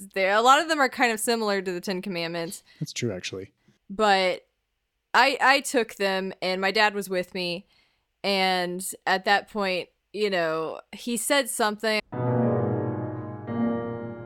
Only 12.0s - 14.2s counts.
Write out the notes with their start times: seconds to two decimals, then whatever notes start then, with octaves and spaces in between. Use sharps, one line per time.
12.12 B2 B3
12.27 A#2 A#3
12.42 G#2 G#3
13.47 A#2 A#3